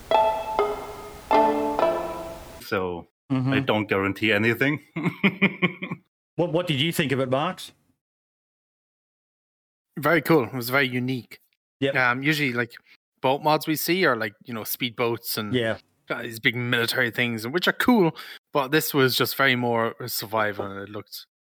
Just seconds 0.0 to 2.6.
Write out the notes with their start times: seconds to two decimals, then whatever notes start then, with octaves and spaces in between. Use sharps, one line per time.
0.11 E5 A5
0.59 G#4
1.31 A3 D4 A5
1.79 F3 E4